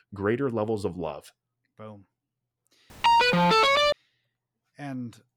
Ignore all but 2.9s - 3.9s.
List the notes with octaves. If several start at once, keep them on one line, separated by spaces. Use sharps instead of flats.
A#5
B4
F3
A4
C#5
D5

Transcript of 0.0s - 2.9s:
greater levels of love. Boom.